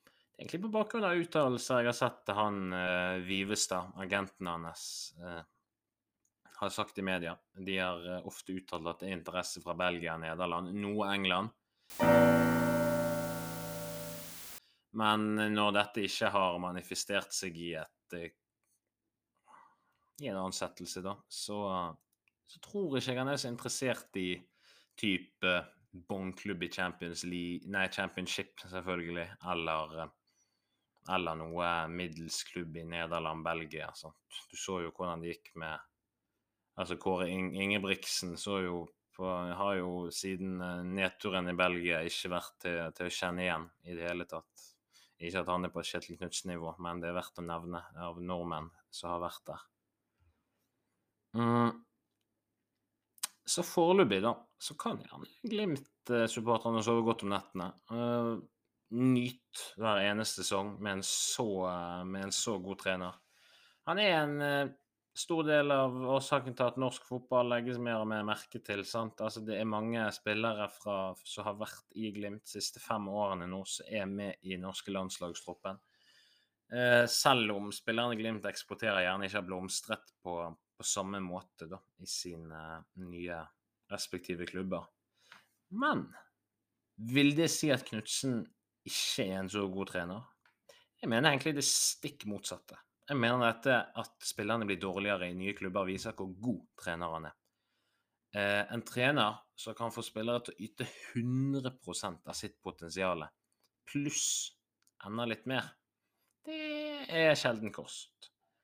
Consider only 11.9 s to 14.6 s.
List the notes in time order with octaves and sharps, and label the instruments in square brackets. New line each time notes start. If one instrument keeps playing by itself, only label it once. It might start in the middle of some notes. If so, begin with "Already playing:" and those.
[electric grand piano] A1 B3 D5 A#5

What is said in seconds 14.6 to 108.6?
Men når dette ikke har manifestert seg i et i en ansettelse, da, så, så tror ikke jeg han er så interessert i type båndklubb i Champions League, nei, Championship, selvfølgelig, eller eller noe middels klubb i Nederland, Belgia. Sant? Du så jo hvordan det gikk med Altså Kåre Ingebrigtsen så jo på, har jo siden eh, nedturen i Belgia ikke vært til, til, å kjenne igjen i det hele tatt. Ikke at han er på Kjetil Knutsen-nivå, men det er verdt å nevne av nordmenn som har vært der. Mm. Så foreløpig, da, så kan gjerne Glimt-supporterne sove godt om nettene. Uh, nyt hver eneste sesong med så, med en så god trener. Han er en uh, stor del av årsaken til at norsk fotball legges mer og mer merke til. sant? Altså, det er mange spillere fra, som har vært i Glimt de siste fem årene nå, som er med i norske landslagstroppen. Eh, selv om spillerne Glimt eksporterer gjerne ikke har blomstret på, på samme måte da, i sine nye respektive klubber. Men vil det si at Knutsen ikke er en så god trener. Jeg mener egentlig det stikk motsatte. Jeg mener dette at spillerne blir dårligere i nye klubber, viser hvor god trener han er. Eh, en trener som kan få spillere til å yte 100% av sitt potensial, pluss enda litt mer, det er sjelden kost.